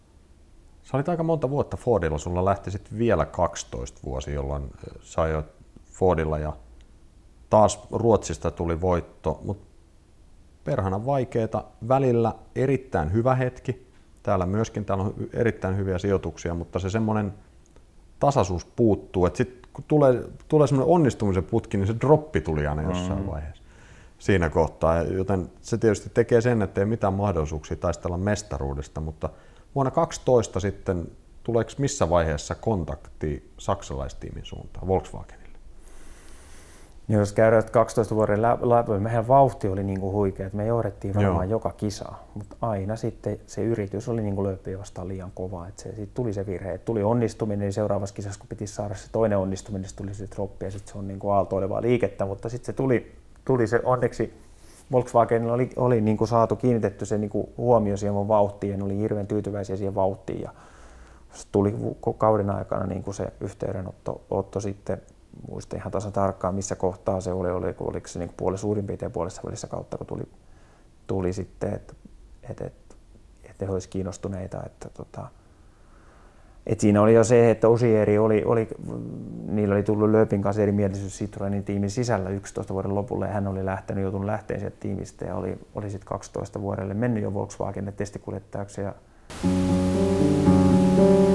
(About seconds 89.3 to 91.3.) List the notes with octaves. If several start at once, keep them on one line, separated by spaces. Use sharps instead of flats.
F#2
F#2
G3
D3
F#2
F#2
G3